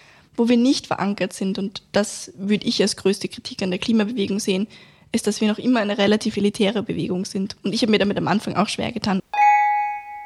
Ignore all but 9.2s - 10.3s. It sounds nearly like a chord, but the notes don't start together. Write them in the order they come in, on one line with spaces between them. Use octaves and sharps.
G#5 B6 C#7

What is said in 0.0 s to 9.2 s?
wo wir nicht verankert sind. Und das würde ich als größte Kritik an der Klimabewegung sehen ist, dass wir noch immer eine relativ elitäre Bewegung sind. Und ich habe mir damit am Anfang auch schwer getan.